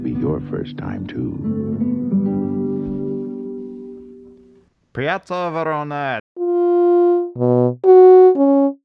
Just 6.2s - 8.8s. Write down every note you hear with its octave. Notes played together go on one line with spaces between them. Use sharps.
F4
B2
F#4
C#4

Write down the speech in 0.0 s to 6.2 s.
be your first time, too. Piazza Verona